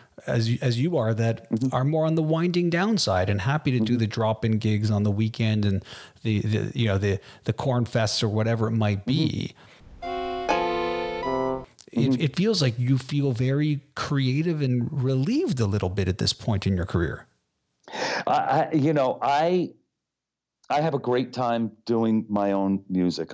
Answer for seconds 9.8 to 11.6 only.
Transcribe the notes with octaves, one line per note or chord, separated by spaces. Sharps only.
C4 F#4 F5
F3 B3 F4 A4 G#5
C3 B5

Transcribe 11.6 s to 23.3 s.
Mm-hmm. It, it feels like you feel very creative and relieved a little bit at this point in your career. I, you know, I I have a great time doing my own music.